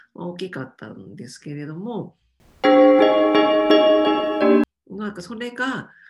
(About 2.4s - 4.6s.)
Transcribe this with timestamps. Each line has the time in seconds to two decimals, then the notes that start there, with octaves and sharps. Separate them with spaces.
2.64 D4 G#4 C5 G5
2.99 D#4 G#4 D#5
3.35 D#4 G#4 D#5
3.70 D#4 G#4 D#5
4.05 D#4 G#4 D#5
4.41 A#3 D4 G4 D5